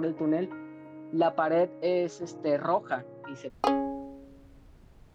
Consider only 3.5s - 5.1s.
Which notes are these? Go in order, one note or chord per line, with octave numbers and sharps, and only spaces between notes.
C#4 G#4